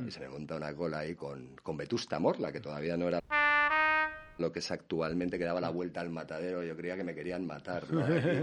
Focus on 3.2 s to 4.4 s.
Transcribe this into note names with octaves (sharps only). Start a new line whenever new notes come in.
D4
D#4